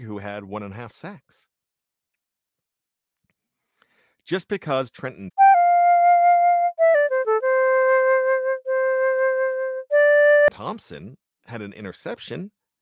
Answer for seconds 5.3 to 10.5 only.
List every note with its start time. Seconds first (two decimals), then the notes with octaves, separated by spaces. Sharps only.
5.38 G5
5.54 F5
6.79 E5
6.95 D5
7.10 C5
7.26 A4
7.42 C5
8.66 C5
9.91 D5